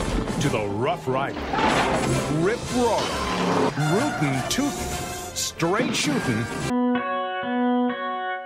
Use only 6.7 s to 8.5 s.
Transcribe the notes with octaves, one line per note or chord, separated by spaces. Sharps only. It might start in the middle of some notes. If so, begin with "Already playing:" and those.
Already playing: B3
F#4 C#5
B3
F#4 C#5